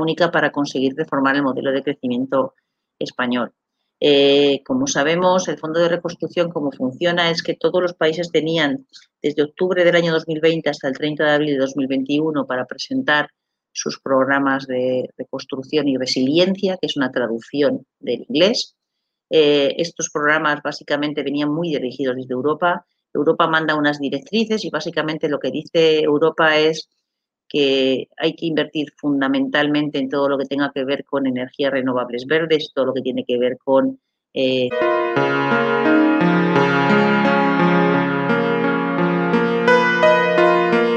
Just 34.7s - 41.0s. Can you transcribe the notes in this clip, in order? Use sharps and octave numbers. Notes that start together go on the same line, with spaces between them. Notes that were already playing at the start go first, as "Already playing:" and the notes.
Already playing: A#3 B4 D#5
F4
C#3
A#3
D#4
F3
C#3
G#3
C#4
F3
C#3
A#3
C#4
F3
A#3
B4
D#5
F4
A#3